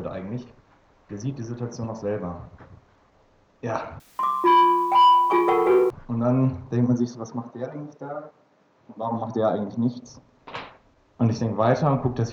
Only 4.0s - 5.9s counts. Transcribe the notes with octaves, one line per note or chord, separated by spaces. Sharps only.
C6 D6
F4 B5 C#6
G5 G#5 B5
F4 G#4 G#5 C#6
A4 A#4 F#5 G5 A5 C#6
F#4 G4 B4 G#5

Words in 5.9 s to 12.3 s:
und dann denkt man sich so, was macht der eigentlich da? Und warum macht der eigentlich nichts? Und ich denke weiter und gucke das